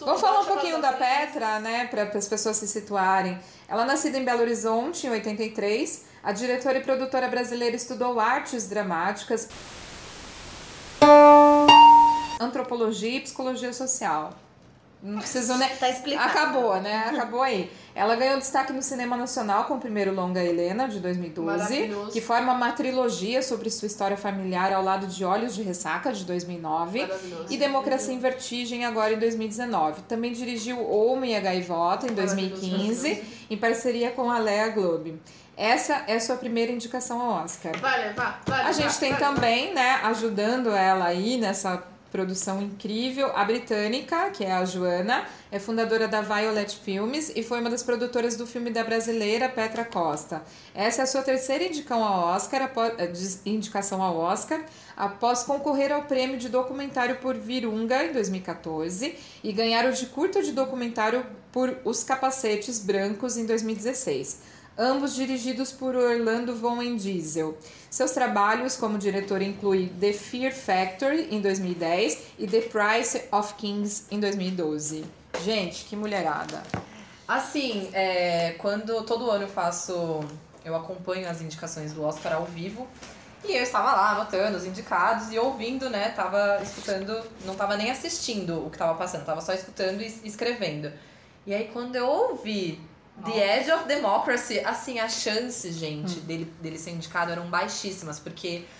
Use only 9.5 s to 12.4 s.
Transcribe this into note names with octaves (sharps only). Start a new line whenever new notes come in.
D4
A#5